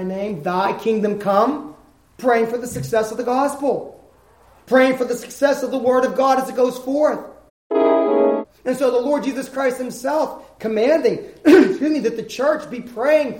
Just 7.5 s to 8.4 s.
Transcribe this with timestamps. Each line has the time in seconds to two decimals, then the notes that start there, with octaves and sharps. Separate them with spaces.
7.71 C#4 D#4 E4 G4 G#4 A#4
8.06 A3 A#3 C#4 D#4 A4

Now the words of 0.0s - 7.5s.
name. Thy kingdom come. Praying for the success of the gospel. Praying for the success of the word of God as it goes forth.